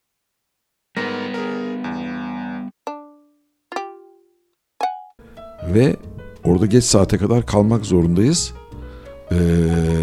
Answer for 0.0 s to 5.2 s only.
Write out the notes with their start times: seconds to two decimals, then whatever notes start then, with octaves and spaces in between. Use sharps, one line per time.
0.97 G#2 G3 B3 A#4 B4 A#6
1.34 G#4 A#4
1.84 E2
2.87 D4
3.72 F4 G4
4.81 F#5 G#5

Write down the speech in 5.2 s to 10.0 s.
ve orada geç saate kadar kalmak zorundayız. Ee,